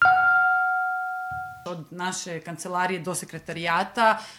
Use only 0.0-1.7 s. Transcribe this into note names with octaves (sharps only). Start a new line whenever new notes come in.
F#5 F6